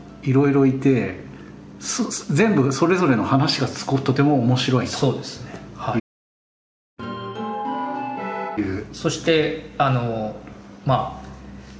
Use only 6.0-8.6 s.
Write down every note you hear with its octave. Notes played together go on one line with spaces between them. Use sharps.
G2 A#2 G3 C6 F6
A3 C5 G#5
B2 D3 C4 D4 B5
A5
G3 A4 B4 E5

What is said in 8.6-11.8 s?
いう。そしてあのまあ